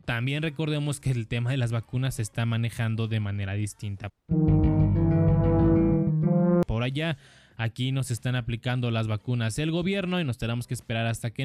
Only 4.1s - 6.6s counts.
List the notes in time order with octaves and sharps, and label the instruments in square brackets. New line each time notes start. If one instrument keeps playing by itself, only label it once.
[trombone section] D#3 [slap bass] F3
[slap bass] G1
G1
G1
[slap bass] G2 [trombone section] E3
[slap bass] D3
G1
G1
A1
G3
D#3
D#3
[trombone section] F3 [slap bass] G3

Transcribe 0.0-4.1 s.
También recordemos que el tema de las vacunas se está manejando de manera distinta.